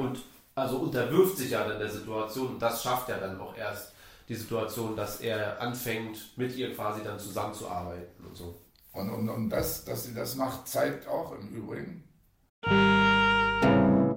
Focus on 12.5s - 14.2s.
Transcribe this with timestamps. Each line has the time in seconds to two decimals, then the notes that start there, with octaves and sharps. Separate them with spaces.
12.67 G#1 G3 A#4
13.62 C2 A2 C#3 E3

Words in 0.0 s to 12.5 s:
Und also unterwirft sich ja dann der Situation und das schafft ja dann auch erst die Situation, dass er anfängt, mit ihr quasi dann zusammenzuarbeiten und so. Und, und, und das, dass sie das macht, zeigt auch im Übrigen,